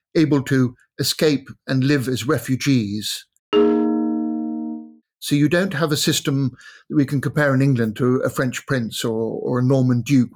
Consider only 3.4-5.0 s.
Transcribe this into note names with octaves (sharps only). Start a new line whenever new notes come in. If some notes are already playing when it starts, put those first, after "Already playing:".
A#3 D#4 G#4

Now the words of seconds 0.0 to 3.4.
able to escape and live as refugees.